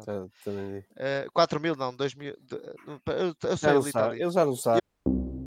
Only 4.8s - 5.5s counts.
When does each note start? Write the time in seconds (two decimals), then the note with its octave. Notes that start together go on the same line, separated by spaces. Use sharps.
5.06 C2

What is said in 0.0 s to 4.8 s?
Já- também digo. Eh, 4 mil, não, 2 mil. de- Eu, eu sei Já não ali, sabe, ele já não sabe.